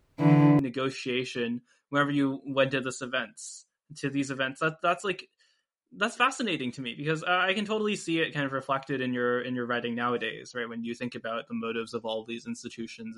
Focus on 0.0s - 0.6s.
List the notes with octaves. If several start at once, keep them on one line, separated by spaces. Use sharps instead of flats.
D3 E3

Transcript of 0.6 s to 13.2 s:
negotiation whenever you went to this events to these events that that's like that's fascinating to me because I can totally see it kind of reflected in your in your writing nowadays right when you think about the motives of all these institutions